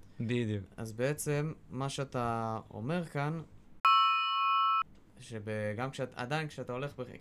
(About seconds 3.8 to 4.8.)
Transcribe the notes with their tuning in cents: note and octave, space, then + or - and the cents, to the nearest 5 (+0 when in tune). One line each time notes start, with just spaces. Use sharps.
C#6 -20 E6 +0